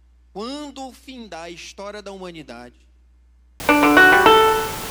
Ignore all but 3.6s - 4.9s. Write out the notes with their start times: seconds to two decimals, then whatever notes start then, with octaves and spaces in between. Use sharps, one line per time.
3.69 D4
3.83 D3
3.97 F#4
4.12 G3
4.26 A4